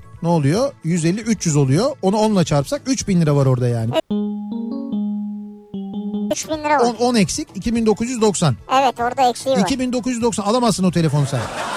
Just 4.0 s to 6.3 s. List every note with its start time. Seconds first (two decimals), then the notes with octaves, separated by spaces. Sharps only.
4.11 G#3
4.52 A#3
4.71 C#4
4.92 G#3
5.74 G3
5.94 G#3
6.14 G#3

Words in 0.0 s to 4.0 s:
Ne oluyor? 150, 300 oluyor. Onu 10'la çarpsak 3000 lira var orada yani.